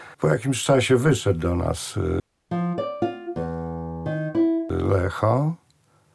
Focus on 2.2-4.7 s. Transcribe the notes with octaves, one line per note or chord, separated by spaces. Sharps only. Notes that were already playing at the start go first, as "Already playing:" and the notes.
F3
D5
F4
E2
D#3
E4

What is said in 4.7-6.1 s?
Lecho.